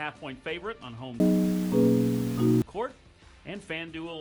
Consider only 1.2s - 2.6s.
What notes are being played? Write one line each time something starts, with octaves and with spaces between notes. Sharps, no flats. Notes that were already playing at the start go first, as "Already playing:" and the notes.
Already playing: F#3 B3 D#4 G#4 D#5
B2 A#3 C#4 G#4 B4
B2 A#3 D#4 F#4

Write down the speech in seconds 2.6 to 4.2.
court. And FanDuel